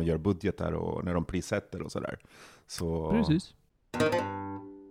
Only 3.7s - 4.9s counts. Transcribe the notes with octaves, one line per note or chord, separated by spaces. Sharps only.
E2
D#3
G#2
F3
G2